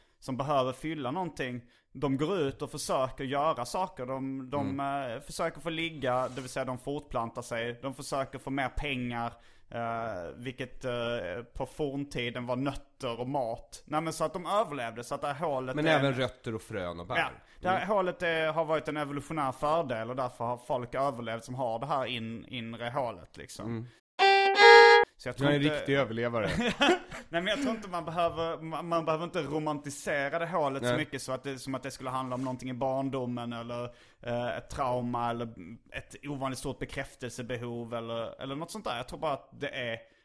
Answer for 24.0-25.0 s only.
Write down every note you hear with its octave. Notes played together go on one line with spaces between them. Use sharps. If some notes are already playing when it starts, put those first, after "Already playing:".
G4
G#4 A#4